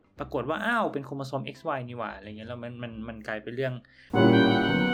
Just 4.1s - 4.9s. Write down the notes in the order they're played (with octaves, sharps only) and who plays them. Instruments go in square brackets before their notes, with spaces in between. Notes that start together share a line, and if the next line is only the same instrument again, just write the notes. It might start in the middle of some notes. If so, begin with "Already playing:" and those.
[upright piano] A#2 G3 C#4 E4 [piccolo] F#5
[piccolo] G5
F#5
[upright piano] F#3 B3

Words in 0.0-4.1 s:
ปรากฏว่า อ้าว เป็นโครโมโซม XY นี่หว่าอะไรเงี้ยแล้วมันมันมันกลายเป็นเรื่อง